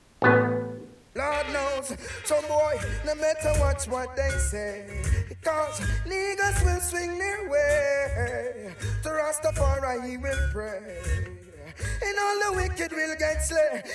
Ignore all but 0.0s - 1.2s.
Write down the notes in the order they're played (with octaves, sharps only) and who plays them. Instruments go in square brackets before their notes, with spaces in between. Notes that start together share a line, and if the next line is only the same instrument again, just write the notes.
[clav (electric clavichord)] A1 B3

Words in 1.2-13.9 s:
Lord knows, so boy, no matter what what they say, cause niggas will swing their way. To Rastafari he will pray. And all the wicked will get slain.